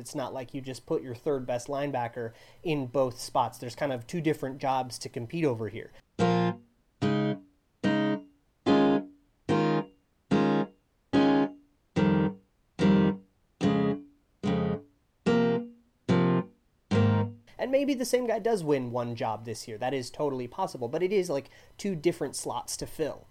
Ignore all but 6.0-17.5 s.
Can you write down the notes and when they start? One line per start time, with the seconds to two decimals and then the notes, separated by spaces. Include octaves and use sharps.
6.19 A#2 F3 A#3 F4
7.02 C#3 G#3 D#4
7.84 C#3 G#3 D#4
8.66 D#3 G#3 C#4 F4
9.49 D#3 G#3 C#4 F4
10.31 D#3 G#3 C#4 F4
11.13 D#3 G#3 C#4 F4
11.96 F2 D#3 G3
12.79 F2 D#3 G3
13.61 F2 C#3 G#3
14.43 F2 C#3 G#3
15.26 C3 F3 A#3
16.09 C3 F3 A#3
16.91 G#2 D#3 A#3